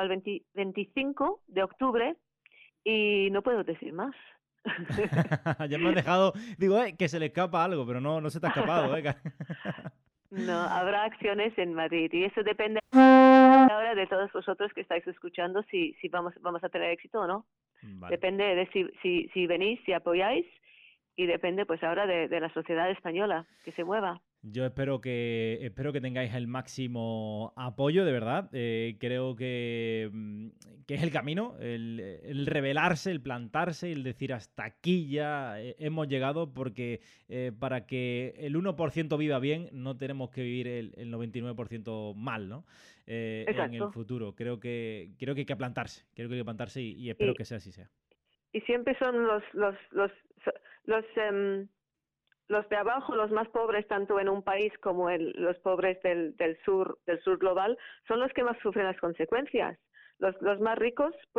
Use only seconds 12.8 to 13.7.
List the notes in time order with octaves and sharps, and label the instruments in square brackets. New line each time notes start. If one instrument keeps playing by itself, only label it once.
[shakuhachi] C4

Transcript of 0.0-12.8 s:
al 25 de octubre y no puedo decir más. ya me han dejado, digo, eh, que se le escapa algo, pero no, no se te ha escapado. Eh. no, habrá acciones en Madrid y eso depende